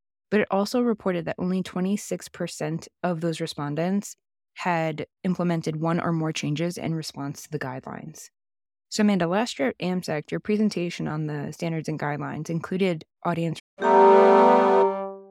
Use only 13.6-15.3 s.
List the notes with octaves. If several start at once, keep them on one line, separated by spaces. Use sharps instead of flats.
G3 A3 B3 G4 A#5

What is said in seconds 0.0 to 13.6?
But it also reported that only 26% of those respondents had implemented one or more changes in response to the guidelines. So, Amanda, last year at AMSECT, your presentation on the standards and guidelines included audience